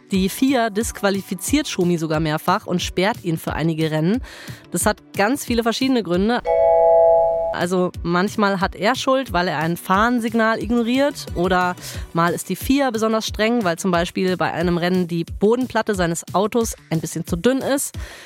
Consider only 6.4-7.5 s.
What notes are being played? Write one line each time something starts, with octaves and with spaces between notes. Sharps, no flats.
B4 C#5 E5 G#5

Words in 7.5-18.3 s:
Also manchmal hat er Schuld, weil er ein Fahnensignal ignoriert. Oder mal ist die FIA besonders streng, weil zum Beispiel bei einem Rennen die Bodenplatte seines Autos ein bisschen zu dünn ist.